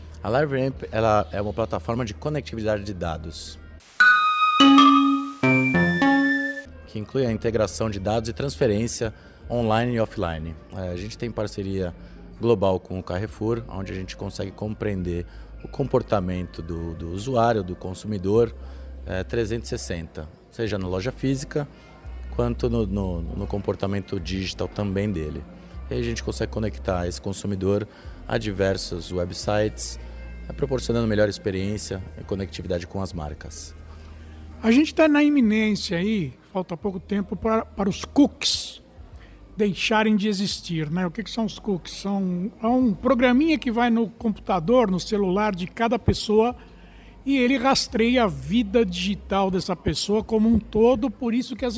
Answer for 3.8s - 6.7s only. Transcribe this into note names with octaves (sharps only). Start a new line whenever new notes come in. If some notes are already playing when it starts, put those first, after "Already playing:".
D#6 F#6
C#4 F#7
D6
C3 D7
F2 A6
C#4